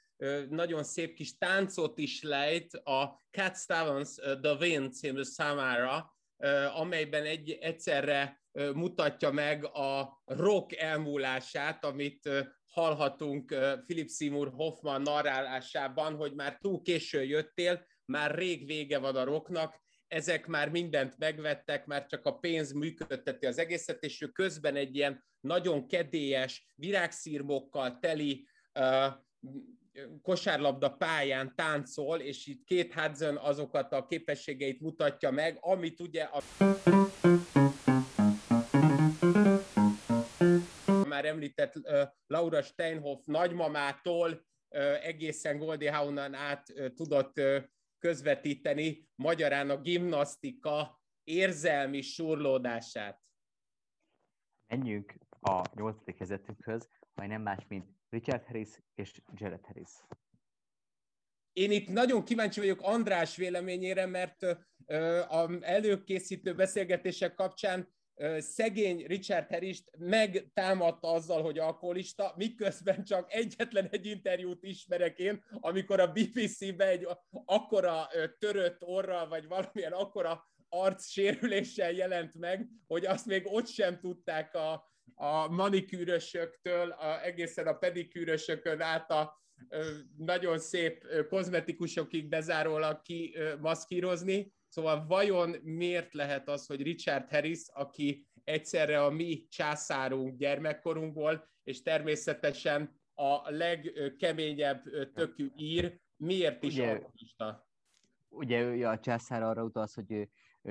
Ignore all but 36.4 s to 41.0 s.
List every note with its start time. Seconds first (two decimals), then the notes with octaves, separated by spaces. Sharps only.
36.61 G3
36.87 F3
36.92 G3
37.24 F3
37.56 C#3
37.88 C3
38.19 G#2
38.51 A#2
38.74 C#3
38.83 D#3
38.90 C#3
38.99 D#3
39.22 F3
39.35 G#3
39.45 G3
39.77 G#2
40.10 A#2
40.41 F3
40.88 G3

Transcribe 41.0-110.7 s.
már említett Laura Steinhoff nagymamától egészen Goldie Haunan át tudott közvetíteni, magyarán a gimnasztika érzelmi surlódását menjünk a nyolcadik helyzetünkhöz, majd nem más, mint Richard Harris és Jared Harris. Én itt nagyon kíváncsi vagyok András véleményére, mert az előkészítő beszélgetések kapcsán szegény Richard harris megtámadta azzal, hogy alkoholista, miközben csak egyetlen egy interjút ismerek én, amikor a BBC-be egy akkora törött orral, vagy valamilyen akkora arcsérüléssel jelent meg, hogy azt még ott sem tudták a, a manikűrösöktől, a, egészen a pedikűrösökön át a nagyon szép kozmetikusokig bezárólag ki maszkírozni. Szóval vajon miért lehet az, hogy Richard Harris, aki egyszerre a mi császárunk gyermekkorunkból, és természetesen a legkeményebb tökű ír, miért is Ugye, alkoholista? Ugye a császár arra utalsz, hogy ő